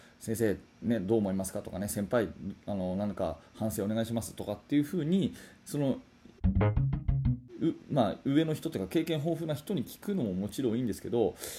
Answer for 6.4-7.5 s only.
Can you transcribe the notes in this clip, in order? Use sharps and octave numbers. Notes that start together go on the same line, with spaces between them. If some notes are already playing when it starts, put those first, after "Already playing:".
F#2
F#2
G#2
C#3
D#3
C#3
B2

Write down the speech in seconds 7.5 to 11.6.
まあ、上の人というか経験豊富な人に聞くのももちろんいいんですけど、